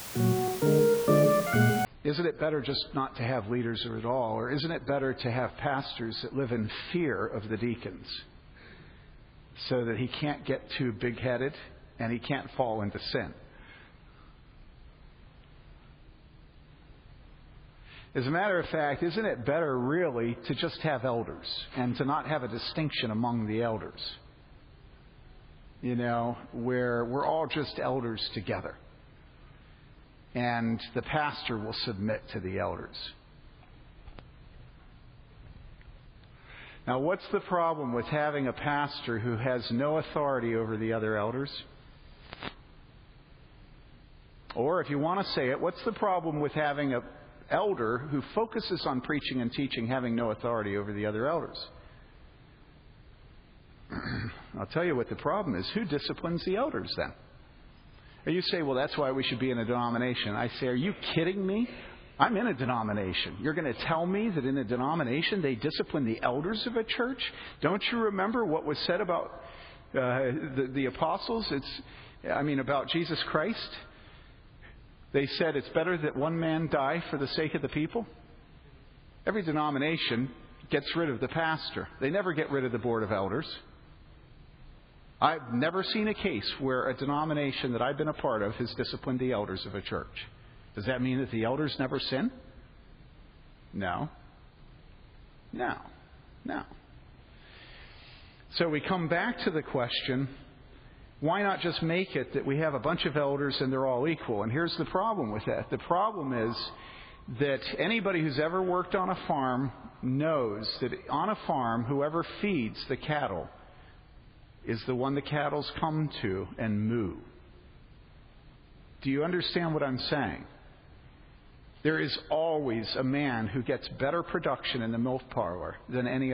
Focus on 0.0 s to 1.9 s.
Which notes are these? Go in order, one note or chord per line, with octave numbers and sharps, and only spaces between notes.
A#2 F#3 F#4
D3 G#3 A#4
D3 F3 G#3 D5
F5
A#2 G#3 F#5